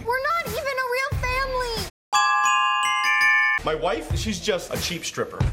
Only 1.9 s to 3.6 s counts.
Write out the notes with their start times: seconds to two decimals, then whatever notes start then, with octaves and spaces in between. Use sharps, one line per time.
2.13 G#5 C6 D6 G#6 E7
2.44 C6 D#7 F7
2.83 C7 F#7
3.04 A6 C#7 D7
3.21 A6 C#7 D7